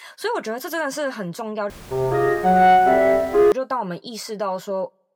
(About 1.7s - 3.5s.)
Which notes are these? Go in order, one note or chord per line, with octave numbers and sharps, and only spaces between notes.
C3
F4 G4 G#4 D#5
F#3 F#5
G3 C4 A4 E5
F4 G#4